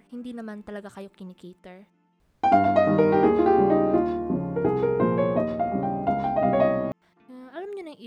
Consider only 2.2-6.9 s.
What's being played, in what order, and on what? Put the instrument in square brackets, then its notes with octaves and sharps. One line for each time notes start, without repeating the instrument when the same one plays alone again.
[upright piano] G5
G2 F5
F5
D#5
D#3 G3
A#4
G4
D#2 G#4
F4
G4
C#3 G3
D#4
D#2 F4
C#3 F3
A#4
C2 G#4
A#4
A#2 F3 C5
C#5
D#2 D#5
F5
C#3 G3
G5
C#2 F5
G5
D#5
C3 G3 F5
C#5
D#5